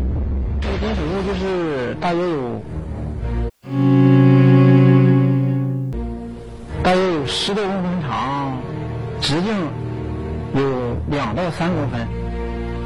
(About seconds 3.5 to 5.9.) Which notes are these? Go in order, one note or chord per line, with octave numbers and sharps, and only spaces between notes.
C3 F#3 C#4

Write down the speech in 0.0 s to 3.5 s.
这个金属物就是大约有